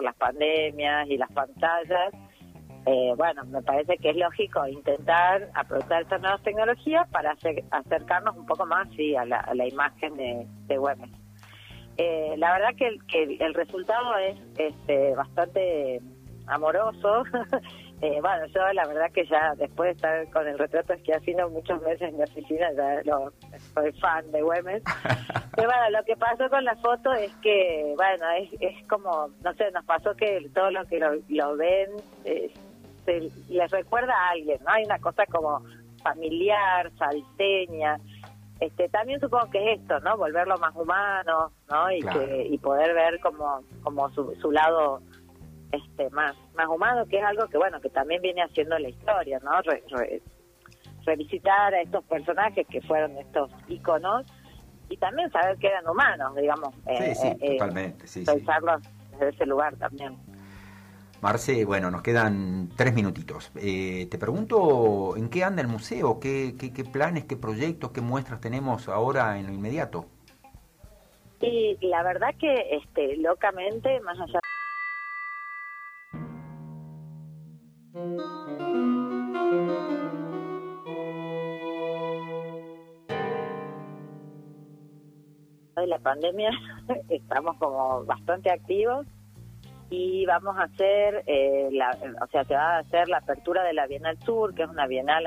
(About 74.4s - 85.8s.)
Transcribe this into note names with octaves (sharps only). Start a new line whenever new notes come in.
D6 G#6 B6
D#3 A#3
F3
D#4
D3
F4
B3
F#4
F4
F3
D#4
D4
E3
F#4
E3 B4
E3
D3 D#3 G3 C4